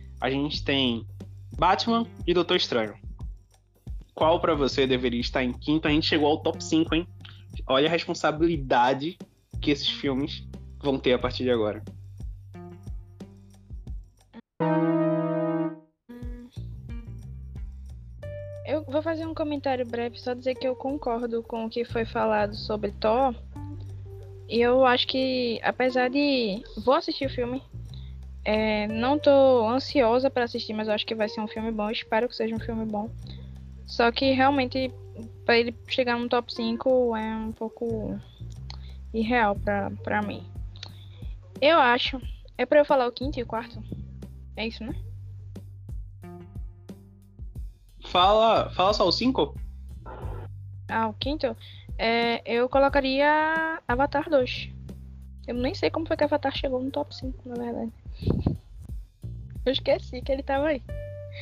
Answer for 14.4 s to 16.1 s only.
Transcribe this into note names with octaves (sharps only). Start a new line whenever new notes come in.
E3 D#4